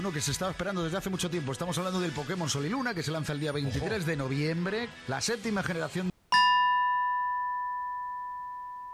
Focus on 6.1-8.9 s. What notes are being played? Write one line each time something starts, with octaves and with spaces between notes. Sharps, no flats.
B5 A6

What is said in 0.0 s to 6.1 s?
uno que se estaba esperando desde hace mucho tiempo. Estamos hablando del Pokémon Sol y Luna, que se lanza el día 23 de noviembre. La séptima generación